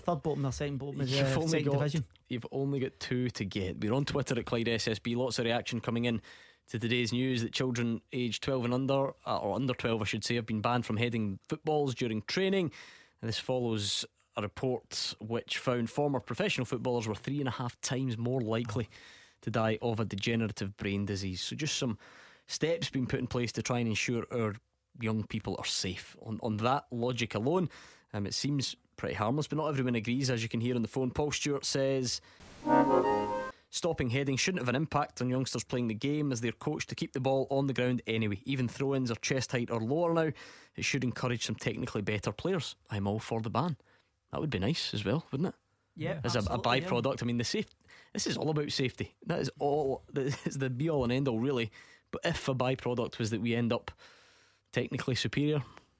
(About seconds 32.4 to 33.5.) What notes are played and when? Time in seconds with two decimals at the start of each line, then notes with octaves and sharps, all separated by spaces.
32.65 C#3 B3 D4 D#4
32.87 B2 F#3 C4 C#4 G#4
33.03 G#2 G#4 A#5
33.28 C5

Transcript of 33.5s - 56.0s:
stopping heading shouldn't have an impact on youngsters playing the game as they're coached to keep the ball on the ground anyway. Even throw ins are chest height or lower now. It should encourage some technically better players. I'm all for the ban. That would be nice as well, wouldn't it? Yeah, as a, a absolutely, yeah. byproduct. I mean, the safe. This is all about safety. That is all. That is the be all and end all, really. But if a byproduct was that we end up technically superior,